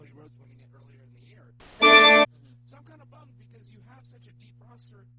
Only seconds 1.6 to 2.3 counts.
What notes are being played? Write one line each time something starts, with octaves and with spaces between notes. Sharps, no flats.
A3 D4 A4 D6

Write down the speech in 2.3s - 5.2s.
Mhm. So I'm kind of bummed because you have such a deep roster.